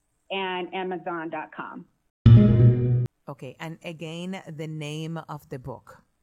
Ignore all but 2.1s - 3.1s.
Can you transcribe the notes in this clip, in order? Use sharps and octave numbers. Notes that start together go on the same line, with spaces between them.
A#2
G#3
A#2
B2